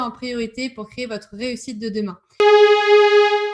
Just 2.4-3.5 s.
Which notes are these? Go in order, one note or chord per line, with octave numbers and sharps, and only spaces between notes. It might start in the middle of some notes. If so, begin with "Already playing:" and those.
Already playing: G#4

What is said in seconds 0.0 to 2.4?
en priorité pour créer votre réussite de demain.